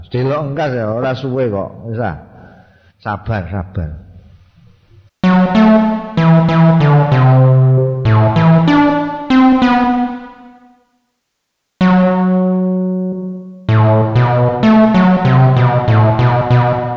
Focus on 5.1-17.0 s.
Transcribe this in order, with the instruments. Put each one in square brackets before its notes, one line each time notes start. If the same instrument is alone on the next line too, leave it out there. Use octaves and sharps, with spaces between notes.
[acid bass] F#3
A3
E3
E3
D3
C3
A2
E3
D4
C4
B3
F#3
A2
B2
A3
F#3
C3
B2
A2
B2
B2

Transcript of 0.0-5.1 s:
Sedelok engkas ya ora suwe kok. Wis Sabar, sabar.